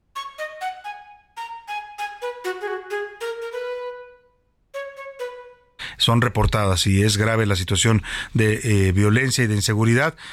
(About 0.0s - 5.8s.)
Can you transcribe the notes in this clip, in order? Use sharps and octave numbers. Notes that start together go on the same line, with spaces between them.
C#6
D#5
F#5
G#5
A#5
G#5
G#5
B4
F#4
G#4
F#4
G#4
A#4
A#4
B4
C#5
C#5
B4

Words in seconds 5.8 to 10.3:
son reportadas y es grave la situación de eh, violencia y de inseguridad.